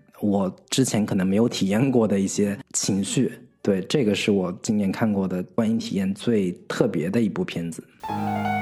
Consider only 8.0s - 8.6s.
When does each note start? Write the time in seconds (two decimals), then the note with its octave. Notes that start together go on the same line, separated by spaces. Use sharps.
8.03 A5
8.08 G#2 D#3 G#5
8.18 G5
8.27 F#5
8.35 F5
8.45 F#5